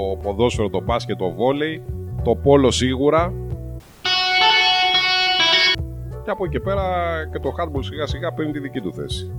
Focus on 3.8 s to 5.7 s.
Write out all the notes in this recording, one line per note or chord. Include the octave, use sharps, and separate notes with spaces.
F#4
A4
F#4
F#4
E4
F#4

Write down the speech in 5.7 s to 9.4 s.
και από εκεί πέρα και το hardball σιγά σιγά παίρνει τη δική του θέση.